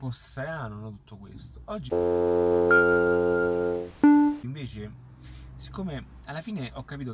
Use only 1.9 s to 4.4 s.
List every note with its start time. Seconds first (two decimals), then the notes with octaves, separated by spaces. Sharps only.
1.92 F2
2.71 F6
4.04 D4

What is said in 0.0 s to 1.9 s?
po' strano no? tutto questo. Oggi